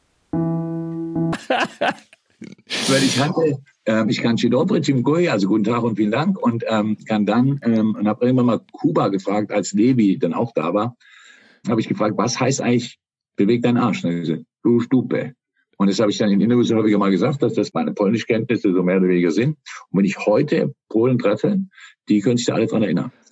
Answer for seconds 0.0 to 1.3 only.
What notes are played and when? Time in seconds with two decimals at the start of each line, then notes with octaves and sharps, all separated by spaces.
0.33 E3
1.16 E3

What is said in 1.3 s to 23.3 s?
weil ich hatte Ähm, ich kann Chidobri, Chimgoy, also guten Tag und vielen Dank. Und ähm, kann dann, ähm, und habe irgendwann mal Kuba gefragt, als Levi dann auch da war, habe ich gefragt, was heißt eigentlich, beweg deinen Arsch? Du Stupe. Und das habe ich dann in Interviews häufiger mal gesagt, dass das meine Polnischkenntnisse so mehr oder weniger sind. Und wenn ich heute Polen treffe, die können sich da alle dran erinnern.